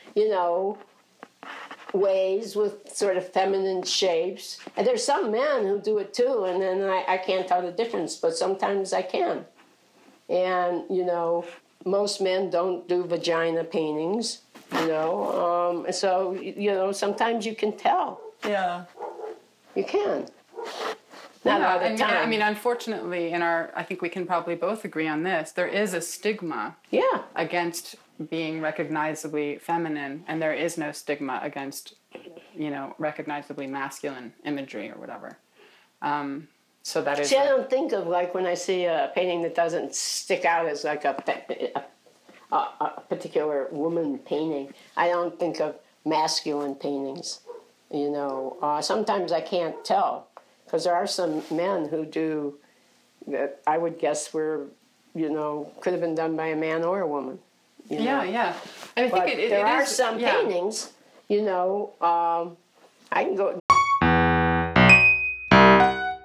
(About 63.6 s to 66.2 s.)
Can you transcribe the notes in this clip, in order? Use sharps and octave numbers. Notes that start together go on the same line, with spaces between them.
C#6
E2
B1
D#7
C2
F#5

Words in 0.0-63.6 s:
you know, ways with sort of feminine shapes. And there's some men who do it too, and then I, I can't tell the difference, but sometimes I can. And, you know, most men don't do vagina paintings, you know. Um, so, you know, sometimes you can tell. Yeah. You can. Not yeah, all the I mean, time. I mean, unfortunately, in our, I think we can probably both agree on this. There is a stigma. Yeah. Against being recognizably feminine, and there is no stigma against, you know, recognizably masculine imagery or whatever. Um, so that is. See, I don't think of like when I see a painting that doesn't stick out as like a, a, a particular woman painting. I don't think of masculine paintings. You know, uh, sometimes I can't tell because there are some men who do that I would guess were, you know, could have been done by a man or a woman. You know? Yeah, yeah. And I but think it, it, there it are is, some yeah. paintings, you know. Um, I can go.